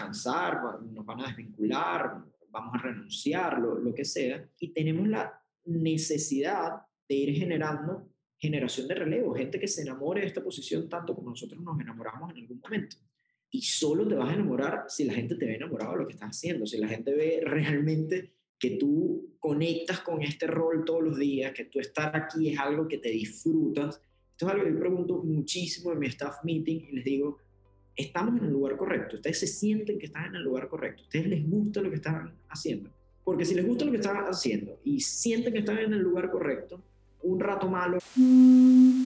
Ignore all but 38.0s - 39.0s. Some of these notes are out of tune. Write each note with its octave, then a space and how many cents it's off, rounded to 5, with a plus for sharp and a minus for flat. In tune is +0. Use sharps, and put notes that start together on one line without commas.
C4 -40